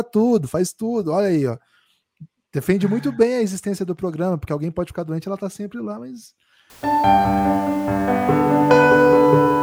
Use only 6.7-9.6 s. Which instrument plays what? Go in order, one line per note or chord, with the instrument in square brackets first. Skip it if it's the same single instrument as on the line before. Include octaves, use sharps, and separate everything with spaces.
[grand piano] D4 A5
G2 G5
G2
D4
D4
G2
B3
D3
D4
B3 B4
D3
D3
D3